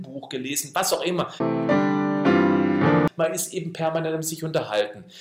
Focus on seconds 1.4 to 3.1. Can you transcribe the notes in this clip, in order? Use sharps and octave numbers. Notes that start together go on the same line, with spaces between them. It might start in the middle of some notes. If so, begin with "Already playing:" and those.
Already playing: C3 E3 A3 C4 G4
D3 G3 D4 G4 D5
G2 E3 G3 C4 F4
E2 D3 F3 A#3 D4